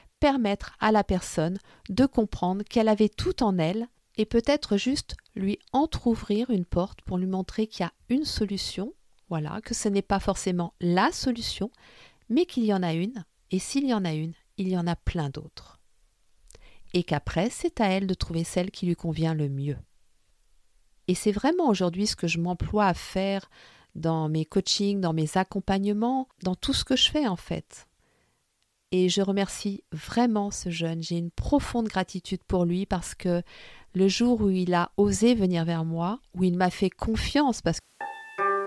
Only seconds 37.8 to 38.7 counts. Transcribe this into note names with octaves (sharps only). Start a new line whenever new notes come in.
A5
G3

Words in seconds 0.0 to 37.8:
permettre à la personne de comprendre qu'elle avait tout en elle et peut-être juste lui entr'ouvrir une porte pour lui montrer qu'il y a une solution, voilà, que ce n'est pas forcément la solution, mais qu'il y en a une, et s'il y en a une, il y en a plein d'autres. Et qu'après, c'est à elle de trouver celle qui lui convient le mieux. Et c'est vraiment aujourd'hui ce que je m'emploie à faire dans mes coachings, dans mes accompagnements, dans tout ce que je fais en fait. Et je remercie vraiment ce jeune. J'ai une profonde gratitude pour lui parce que le jour où il a osé venir vers moi, où il m'a fait confiance, parce